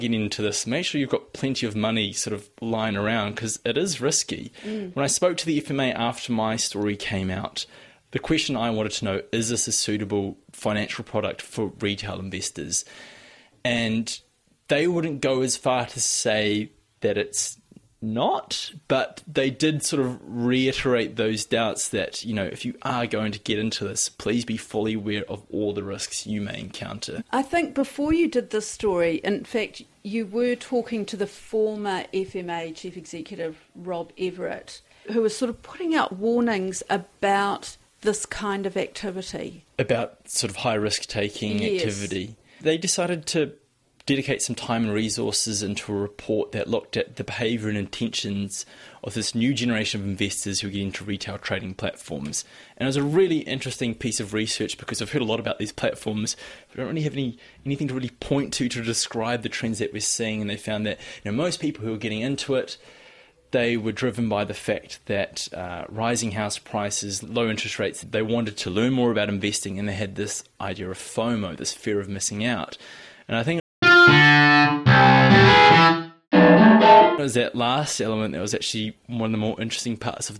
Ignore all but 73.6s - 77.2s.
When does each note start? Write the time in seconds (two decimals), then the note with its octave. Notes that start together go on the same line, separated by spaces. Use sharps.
73.83 F4
74.07 D3
74.86 C2
75.30 A#2 G3
75.46 G#4 B4
75.71 E3
76.33 F3 F#3 A#3 B3 D4 D#4
76.57 G3 A3 A#3
76.81 G#4 A#4 D#5 E5 A5
77.01 F4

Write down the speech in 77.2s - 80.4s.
it was that last element that was actually one of the more interesting parts of